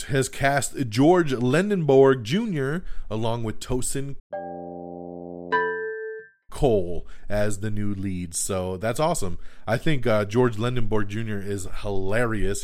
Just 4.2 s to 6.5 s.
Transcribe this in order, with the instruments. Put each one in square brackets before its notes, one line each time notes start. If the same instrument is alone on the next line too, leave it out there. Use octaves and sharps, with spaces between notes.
[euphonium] F2 [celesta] D5 G5
[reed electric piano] A4 [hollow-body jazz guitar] B5 [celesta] G6 A6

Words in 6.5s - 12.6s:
Cole as the new leads. So that's awesome. I think uh, George Lendeborg Jr. is hilarious.